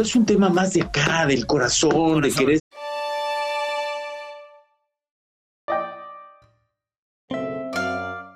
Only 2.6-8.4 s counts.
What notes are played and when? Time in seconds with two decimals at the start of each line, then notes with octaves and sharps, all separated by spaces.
2.76 D5 A5
5.68 D5 D#5 G5
7.31 F#1 B1 A3 C4 E5
7.73 F#2 D5 F5